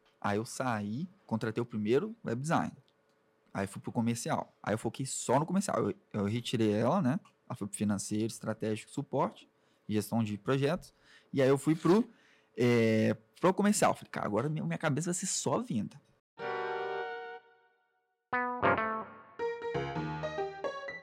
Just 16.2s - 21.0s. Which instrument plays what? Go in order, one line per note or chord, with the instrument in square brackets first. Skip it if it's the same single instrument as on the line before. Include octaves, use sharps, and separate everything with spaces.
[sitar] B2 G3 [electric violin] A#4 F#5
[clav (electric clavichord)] B3
G2 C3 F3 A#3 C#4
A3
[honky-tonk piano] A#4
A#4
C#2
D#2
D#5
G4
C#5
B6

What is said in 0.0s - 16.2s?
Aí eu saí, contratei o primeiro web design. Aí fui pro comercial. Aí eu foquei só no comercial. Eu, eu retirei ela, né? Ela foi pro financeiro, estratégico, suporte, gestão de projetos. E aí eu fui pro, é, pro comercial. Falei, cara, agora minha, cabeça vai ser só venda.